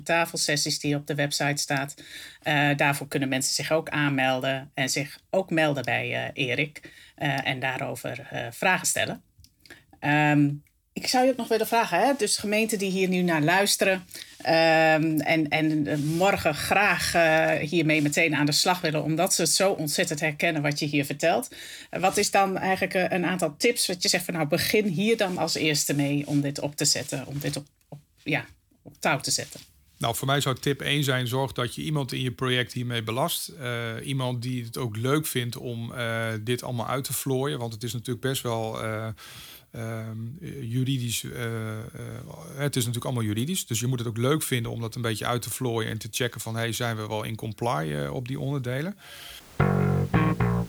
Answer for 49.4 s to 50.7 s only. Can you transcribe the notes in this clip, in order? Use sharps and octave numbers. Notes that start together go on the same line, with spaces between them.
F#1
A#1 D#3
A#1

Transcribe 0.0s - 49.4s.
tafelsessies die op de website staat. Uh, daarvoor kunnen mensen zich ook aanmelden en zich ook melden bij uh, Erik en daarover vragen stellen. Um, ik zou je ook nog willen vragen, hè? dus gemeenten die hier nu naar luisteren um, en, en morgen graag uh, hiermee meteen aan de slag willen, omdat ze het zo ontzettend herkennen wat je hier vertelt. wat is dan eigenlijk eh, een aantal tips wat je zegt van nou begin hier dan als eerste mee om dit op te zetten, om dit op, op ja, op touw te zetten? Nou, voor mij zou tip 1 zijn: zorg dat je iemand in je project hiermee belast. Uh, iemand die het ook leuk vindt om uh, dit allemaal uit te vlooien. Want het is natuurlijk best wel. Uh, juridisch, het is natuurlijk allemaal juridisch. Dus je moet het ook leuk vinden om dat een beetje uit te vlooien en te checken van hey, zijn we wel in comply op die onderdelen.